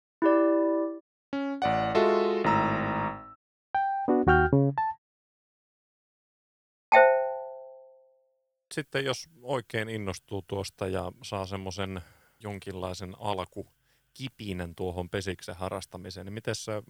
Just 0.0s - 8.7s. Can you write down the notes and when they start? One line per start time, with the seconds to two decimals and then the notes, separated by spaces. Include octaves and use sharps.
0.22 E4 G4 D5
1.33 C#4
1.62 A1 D5 F#5
1.94 G#3 F4 F#4 A4 D#5 E5
2.44 G#1 A2 A#5 E6
3.75 G5
4.08 B3 D4 F#4
4.27 D#2 F#4 G5 F6 G6
4.53 C#3
4.78 A5
6.92 C5 E5 G5 A5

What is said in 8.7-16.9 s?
sitten, jos oikein innostuu tuosta ja saa semmoisen jonkinlaisen alku kipinen tuohon pesiksen harrastamiseen, niin miten se